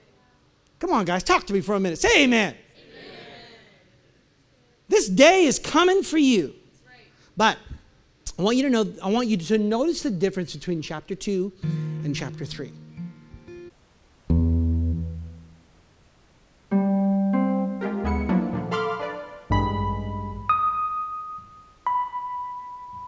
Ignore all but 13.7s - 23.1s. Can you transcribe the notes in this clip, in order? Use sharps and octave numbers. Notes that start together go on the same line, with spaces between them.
E2
G3
C4
G#3 F4 G4 A#4
D2 G#3 B3 E4 C#7
F3 F#3 A#3 B3 D4 E4
A#2 D3 F3
A4 F5 B5 C6 D6 F6
D4 B4 D5
A1 G2 G#3 B5
D#6
B5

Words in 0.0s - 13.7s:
Come on, guys, talk to me for a minute. Say amen. amen. This day is coming for you. But I want you to know, I want you to notice the difference between chapter 2 and chapter 3.